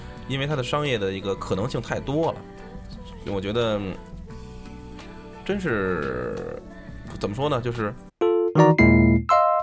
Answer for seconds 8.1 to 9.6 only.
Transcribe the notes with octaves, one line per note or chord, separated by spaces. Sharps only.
F4 A4
D#3 E3 D#4 F#4 D5 A#5
D#2 A#2 G#3 A#3 E4 C7
D#5 F5 C6 E6